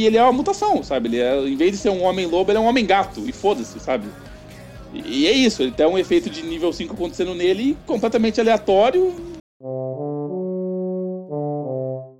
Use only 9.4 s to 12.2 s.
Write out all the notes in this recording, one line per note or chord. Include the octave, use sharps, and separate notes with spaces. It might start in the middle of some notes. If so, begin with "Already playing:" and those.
C3
D3
F#3
D3
C3